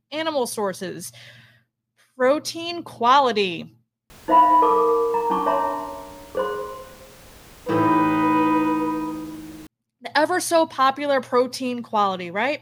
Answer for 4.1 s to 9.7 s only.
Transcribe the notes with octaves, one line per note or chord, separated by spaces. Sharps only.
D#4 C5 E5 F5 B5
A4 A#4 A5 D6
A#5
C#4 D4 A5 C#6 D6
C#5 E5 A5 A#5 C6
G#4 C5 C6
A2 E3 D#4 G4 B4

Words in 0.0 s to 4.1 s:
animal sources. Protein quality